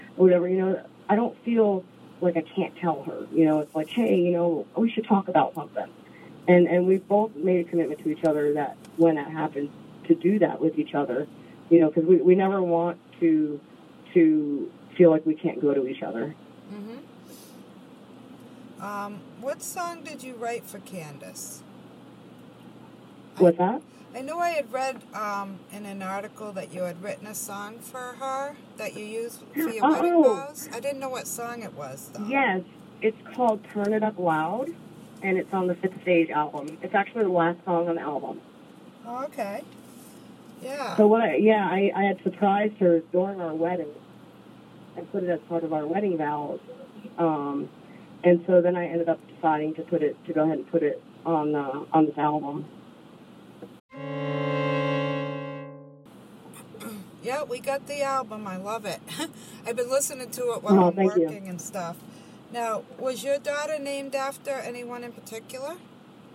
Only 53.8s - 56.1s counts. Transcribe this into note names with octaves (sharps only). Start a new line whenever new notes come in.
D3 C#4 C5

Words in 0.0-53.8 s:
whatever, you know, I don't feel like I can't tell her. You know, it's like, hey, you know, we should talk about something. And and we've both made a commitment to each other that when that happens, to do that with each other. You know, because we we never want to to feel like we can't go to each other. hmm Um, what song did you write for Candace? What's that? I know I had read um, in an article that you had written a song for her that you used for your wedding Oh. vows. I didn't know what song it was though. Yes, it's called Turn It Up Loud, and it's on the Fifth Stage album. It's actually the last song on the album. Oh, okay. Yeah. So what? I, yeah, I, I had surprised her during our wedding, and put it as part of our wedding vows. Um, and so then I ended up deciding to put it to go ahead and put it on uh, on this album.